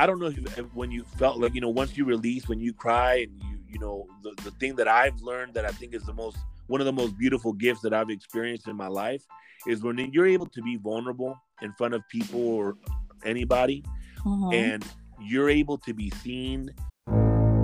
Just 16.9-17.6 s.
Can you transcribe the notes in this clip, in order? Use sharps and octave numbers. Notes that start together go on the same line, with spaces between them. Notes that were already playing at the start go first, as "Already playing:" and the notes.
A1